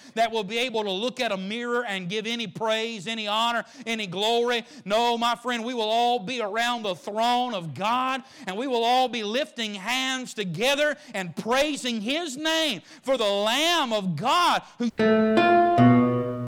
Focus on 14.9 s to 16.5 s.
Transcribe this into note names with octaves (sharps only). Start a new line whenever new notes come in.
A3
F4
B2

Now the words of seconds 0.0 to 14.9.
that will be able to look at a mirror and give any praise, any honor, any glory. No, my friend, we will all be around the throne of God, and we will all be lifting hands together and praising His name for the Lamb of God who